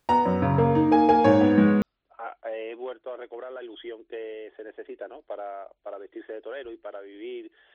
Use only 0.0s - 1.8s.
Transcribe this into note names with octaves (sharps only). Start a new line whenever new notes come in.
B3 A#5
F#2
C#3
A#3
D#4
A#3 G#5
A#3 G#5
G#2 C#5
B3
G#3